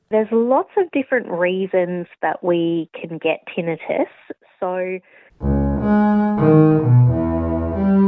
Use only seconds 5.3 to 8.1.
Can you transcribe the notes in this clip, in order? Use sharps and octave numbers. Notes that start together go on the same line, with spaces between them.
C#2
G#3
D#3
B2
E2
G3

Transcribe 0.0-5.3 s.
There's lots of different reasons that we can get tinnitus. So